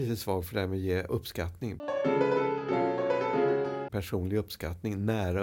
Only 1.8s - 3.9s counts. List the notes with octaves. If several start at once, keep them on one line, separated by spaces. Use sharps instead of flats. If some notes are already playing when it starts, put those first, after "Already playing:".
Already playing: D4
C#5
C#3 F3 G#3 A4
B4
B4
A4
G#4
B2 F#3 C#4 F4 A4
C#5
B4
A4
C#3 G#3 C#4 F4 G#4
F#4
G#4